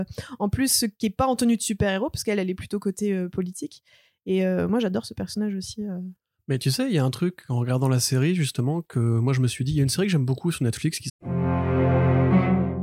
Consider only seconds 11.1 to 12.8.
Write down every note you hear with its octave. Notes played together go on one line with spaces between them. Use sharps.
F2 C3 F3
F#3